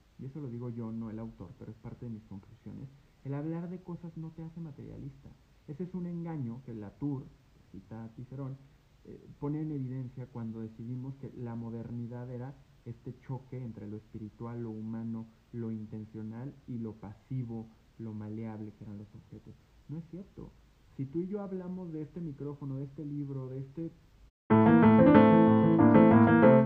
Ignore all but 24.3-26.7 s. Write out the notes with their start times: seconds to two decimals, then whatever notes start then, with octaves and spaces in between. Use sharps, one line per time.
24.50 A2 A3
24.66 E3 A#3
24.82 A2 A3
24.98 E3 C4
25.06 D4
25.14 A2 A3 C4
25.31 E3
25.47 A2
25.63 E3
25.78 A2 A#3 D4
25.94 E3 A3 C4
26.11 A2 A#3
26.27 E3 A#3
26.42 C3 A3 C4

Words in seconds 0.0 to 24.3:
y eso lo digo yo, no el autor, pero es parte de mis conclusiones, el hablar de cosas no te hace materialista. Ese es un engaño que Latour, que cita a eh, pone en evidencia cuando decidimos que la modernidad era este choque entre lo espiritual, lo humano, lo intencional y lo pasivo, lo maleable que eran los objetos. No es cierto. Si tú y yo hablamos de este micrófono, de este libro, de este